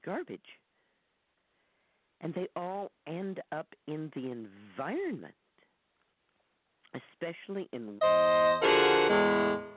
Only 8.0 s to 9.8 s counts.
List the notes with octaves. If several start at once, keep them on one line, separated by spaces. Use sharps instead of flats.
E2 C5 D#5
D3 F3 F#4 G#4 A#4 F#5
E2 A2 G#3